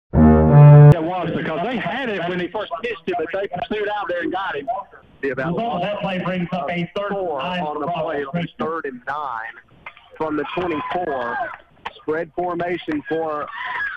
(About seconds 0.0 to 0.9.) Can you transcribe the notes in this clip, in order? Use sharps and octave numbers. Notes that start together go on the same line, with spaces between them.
D#2
D3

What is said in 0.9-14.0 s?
Yeah, it was because they had it when he first pitched it, but they pursued out there and got him. Be about Result that play brings up a third four on the play. Providence It'll be Christian. third and nine from the 24. Spread formation for